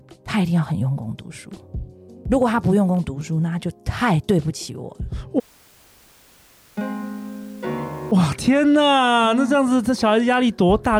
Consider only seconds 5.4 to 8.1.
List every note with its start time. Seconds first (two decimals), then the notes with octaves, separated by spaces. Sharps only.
6.77 G#3 C4
7.63 D#2 D3 F#4 A#4 B4
7.78 C6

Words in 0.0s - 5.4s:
他一定要很用功读书。如果他不用功读书，那他就太对不起我了。